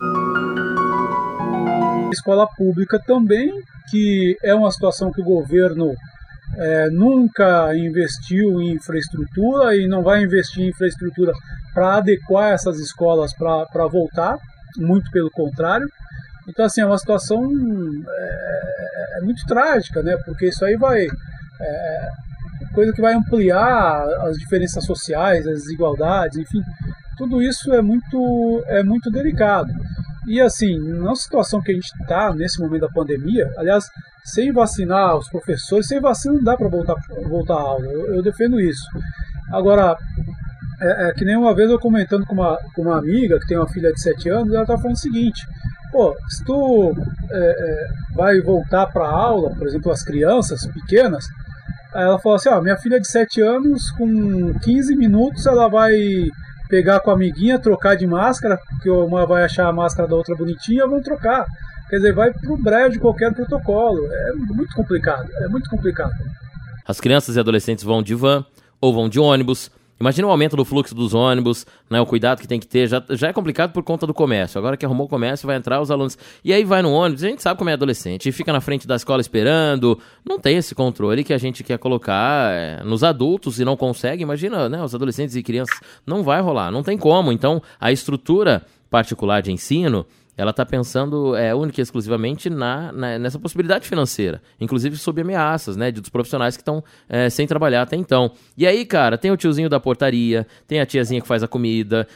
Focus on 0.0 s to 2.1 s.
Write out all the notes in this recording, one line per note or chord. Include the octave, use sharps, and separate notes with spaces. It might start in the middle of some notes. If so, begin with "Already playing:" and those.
Already playing: F3 B3 F#4 D#6 F6
C#6
F6
F#6
C#6
B5
C#6
B5
D#3 F#3 A#3 F4 G#5
F#5
F5
B5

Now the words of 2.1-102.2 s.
escola pública também, que é uma situação que o governo é, nunca investiu em infraestrutura e não vai investir em infraestrutura para adequar essas escolas para voltar, muito pelo contrário. Então, assim, é uma situação é, é muito trágica, né? porque isso aí vai. É, coisa que vai ampliar as diferenças sociais, as desigualdades, enfim, tudo isso é muito, é muito delicado. E assim, na situação que a gente está nesse momento da pandemia, aliás, sem vacinar os professores, sem vacina não dá para voltar, voltar à aula. Eu, eu defendo isso. Agora, é, é, que nem uma vez eu comentando com uma, com uma amiga que tem uma filha de 7 anos, ela tá falando o seguinte: pô, se tu é, é vai voltar para aula, por exemplo, as crianças pequenas, ela falou assim: ó, minha filha de 7 anos, com 15 minutos, ela vai pegar com a amiguinha, trocar de máscara, porque uma vai achar a máscara da outra bonitinha, vão trocar. Quer dizer, vai pro breve de qualquer protocolo. É muito complicado, é muito complicado. As crianças e adolescentes vão de van ou vão de ônibus. Imagina o aumento do fluxo dos ônibus, né, o cuidado que tem que ter. Já, já é complicado por conta do comércio. Agora que arrumou o comércio, vai entrar os alunos. E aí vai no ônibus, a gente sabe como é adolescente, e fica na frente da escola esperando. Não tem esse controle que a gente quer colocar é, nos adultos e não consegue. Imagina, né, os adolescentes e crianças. Não vai rolar, não tem como. Então, a estrutura particular de ensino ela está pensando é, única e exclusivamente na, na, nessa possibilidade financeira, inclusive sob ameaças, né, de dos profissionais que estão é, sem trabalhar até então. E aí, cara, tem o tiozinho da portaria, tem a tiazinha que faz a comida,